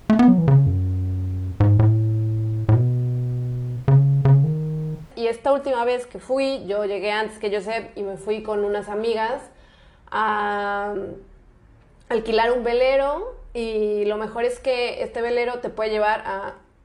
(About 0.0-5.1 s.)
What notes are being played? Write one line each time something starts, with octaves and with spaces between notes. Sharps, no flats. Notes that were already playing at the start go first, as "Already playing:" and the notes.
A3
B3
F#3
E3
C#3
F#2
G#2
A2
A2
B2
C#3
C#3
D#3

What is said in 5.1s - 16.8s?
Y esta última vez que fui, yo llegué antes que Josep y me fui con unas amigas a alquilar un velero. Y lo mejor es que este velero te puede llevar a